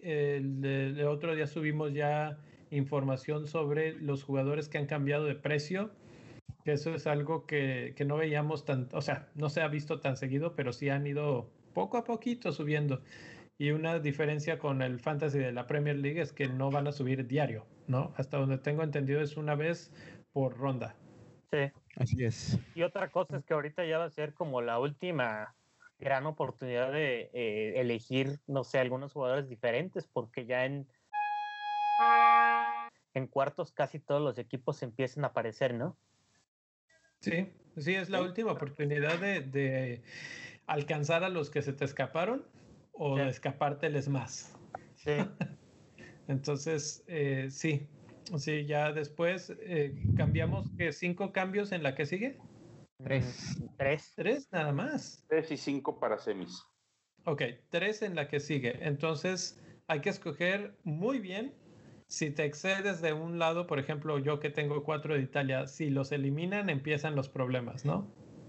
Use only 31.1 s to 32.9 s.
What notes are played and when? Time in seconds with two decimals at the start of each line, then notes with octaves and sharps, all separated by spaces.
31.14 G#5
32.00 A#3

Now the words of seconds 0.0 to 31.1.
El, otro día subimos ya información sobre los jugadores que han cambiado de precio. Que eso es algo que, que no veíamos tan, o sea, no se ha visto tan seguido, pero sí han ido poco a poquito subiendo. Y una diferencia con el fantasy de la Premier League es que no van a subir diario, ¿no? Hasta donde tengo entendido es una vez por ronda. Sí. Así es. Y otra cosa es que ahorita ya va a ser como la última gran oportunidad de eh, elegir, no sé, algunos jugadores diferentes, porque ya en,